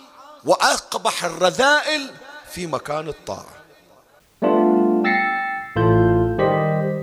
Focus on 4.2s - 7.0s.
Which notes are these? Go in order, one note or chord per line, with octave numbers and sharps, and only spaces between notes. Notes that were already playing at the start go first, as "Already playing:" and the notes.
G3 A3 B3 D4 F4
G5 E6 A6 A#6 C7 C#7
A1 A2 F4 A4 G6
D#3 G3 G4 C5 D#5 B6